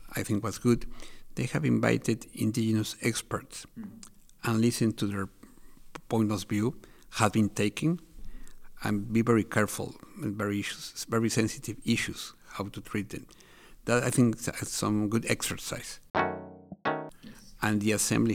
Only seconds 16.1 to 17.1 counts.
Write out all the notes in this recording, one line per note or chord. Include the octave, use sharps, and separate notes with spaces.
F#2 D#3 A3 C#4 F#4
D#3 A3 C#4 F#4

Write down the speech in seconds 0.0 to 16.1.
I think was good. They have invited indigenous experts mm. and listened to their point of view, have been taken, and be very careful, very issues, very sensitive issues, how to treat them. That I think is some good exercise,